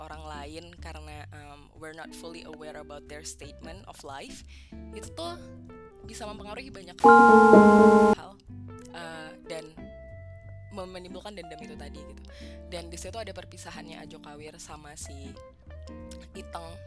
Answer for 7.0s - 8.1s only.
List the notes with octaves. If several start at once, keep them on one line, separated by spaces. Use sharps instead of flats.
A#3 G#5 C6 F6
A#3
A3
G#3
A3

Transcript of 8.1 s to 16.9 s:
hal uh, dan menimbulkan dendam itu tadi gitu. Dan di situ ada perpisahannya Ajo Kawir sama si Iteng